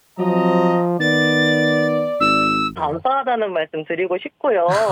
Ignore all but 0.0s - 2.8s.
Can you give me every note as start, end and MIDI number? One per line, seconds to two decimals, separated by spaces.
0.19 0.96 53
0.19 0.75 54
0.19 0.86 60
0.19 0.86 75
0.19 0.86 82
1.00 2.06 51
1.00 2.19 59
1.00 2.53 74
1.00 1.86 93
2.20 2.72 32
2.20 2.66 88